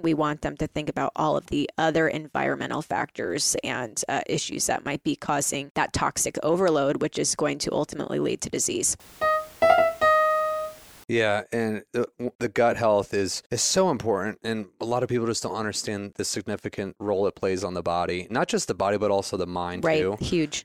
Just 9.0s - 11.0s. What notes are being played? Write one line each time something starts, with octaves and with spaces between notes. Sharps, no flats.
D#5
E5
F5
E5
D#5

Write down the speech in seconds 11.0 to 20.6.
Yeah, and the, the gut health is is so important, and a lot of people just don't understand the significant role it plays on the body, not just the body, but also the mind Right. too. Huge.